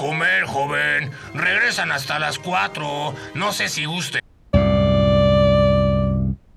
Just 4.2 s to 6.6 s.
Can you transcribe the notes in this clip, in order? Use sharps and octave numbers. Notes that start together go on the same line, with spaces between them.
C2 F#2 A2 D5